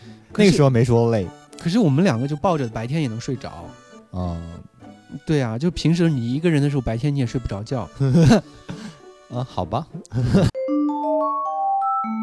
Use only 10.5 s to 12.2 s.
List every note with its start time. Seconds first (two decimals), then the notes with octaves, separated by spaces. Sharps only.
10.55 C5
10.68 D4
10.89 A5
11.03 D#5
11.21 C#6
11.46 G5
11.82 E6
12.04 A3